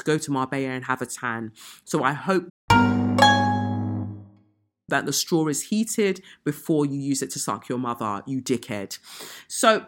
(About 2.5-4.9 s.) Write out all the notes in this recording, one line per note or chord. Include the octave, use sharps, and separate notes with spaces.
G#2 G3 B3 A#4
C#5 G#5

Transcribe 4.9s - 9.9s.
that the straw is heated before you use it to suck your mother, you dickhead. So